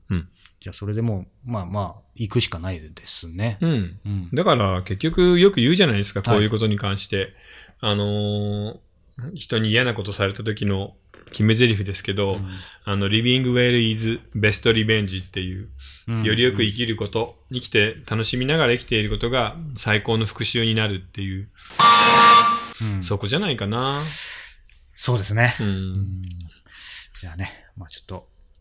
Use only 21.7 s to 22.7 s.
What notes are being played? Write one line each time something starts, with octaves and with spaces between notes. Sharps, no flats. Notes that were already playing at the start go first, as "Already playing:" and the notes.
G#2 A#3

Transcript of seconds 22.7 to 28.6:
うんそこじゃないかな。そうですね。う。うんんじゃあね、まあちょっと、